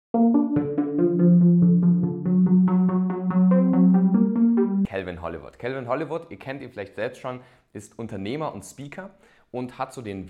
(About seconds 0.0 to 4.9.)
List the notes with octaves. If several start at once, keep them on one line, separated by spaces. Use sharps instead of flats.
A#3
D4
D3
D3
F3
F3
F3
D3
F3
D3
F#3
F#3
F#3
F#3
F#3
F#3
C4
F#3
G3
A#3
A#3
G3